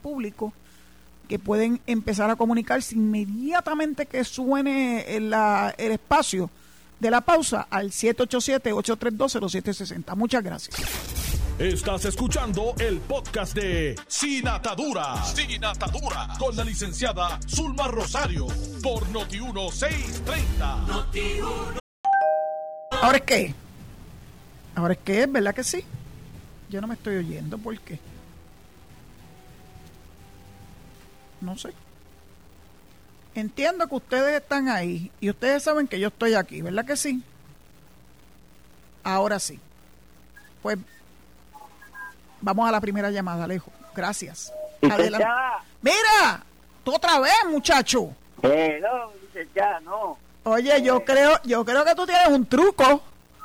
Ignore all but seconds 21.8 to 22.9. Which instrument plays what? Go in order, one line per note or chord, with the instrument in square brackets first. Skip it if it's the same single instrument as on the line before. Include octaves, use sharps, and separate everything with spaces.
[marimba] G5
G6
D#5